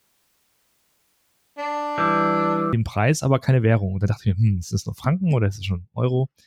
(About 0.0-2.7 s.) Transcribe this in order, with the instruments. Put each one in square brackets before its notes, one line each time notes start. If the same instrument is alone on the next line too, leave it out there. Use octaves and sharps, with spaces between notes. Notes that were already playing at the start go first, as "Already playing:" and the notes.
[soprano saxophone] D4
[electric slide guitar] E3 G3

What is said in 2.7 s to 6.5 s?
den Preis, aber keine Währung. Und da dachte ich mir, hm, ist das noch Franken oder ist es schon Euro?